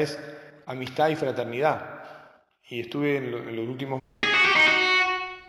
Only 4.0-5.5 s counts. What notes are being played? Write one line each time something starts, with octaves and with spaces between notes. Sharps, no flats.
G#4
F#4
G4
D#4
F#4